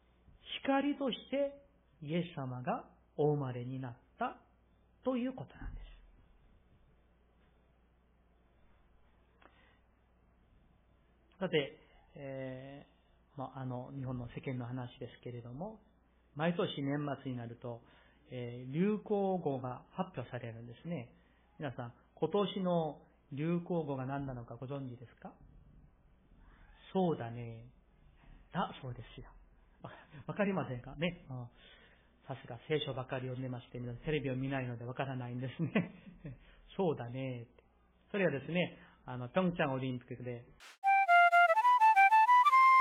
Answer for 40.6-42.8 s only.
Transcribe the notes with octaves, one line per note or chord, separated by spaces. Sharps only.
G5
F5
F5
E5
A5
B5
A5
G5
A5
B5
D6
C6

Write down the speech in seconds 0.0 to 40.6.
光としてイエス様がお生まれになったということなんです。さて、えー、まあ、の、日本の世間の話ですけれども、毎年年末になると、えー、流行語が発表されるんですね。皆さん、今年の流行語が何なのかご存知ですか？そうだね。だ、そうですよ。わかりませんか？ね。さすが聖書ばかり読んでまして、テレビを見ないのでわからないんですね。そうだね。それはですね、あの、ピョンチャンオリンピックで